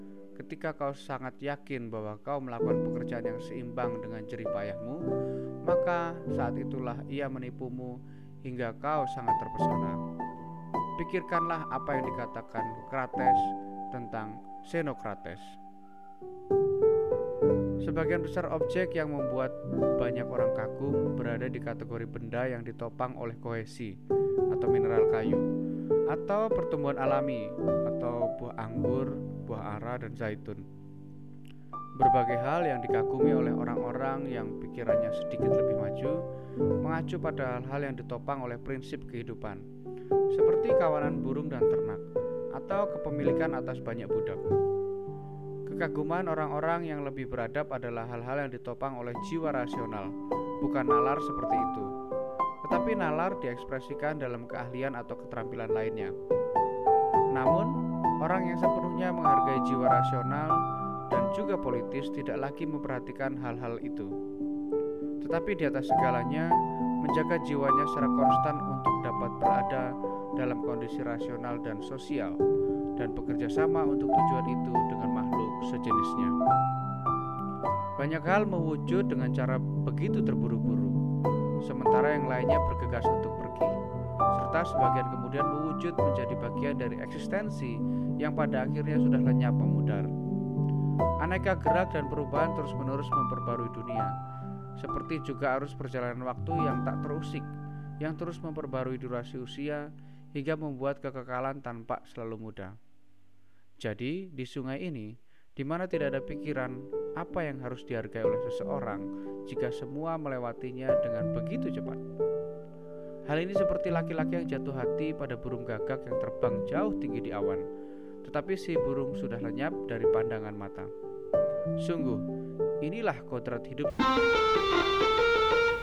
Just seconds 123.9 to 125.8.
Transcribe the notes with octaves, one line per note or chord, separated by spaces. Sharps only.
C4
A#4
A4
G4
F4
G4
A4
A#4
A4
A#4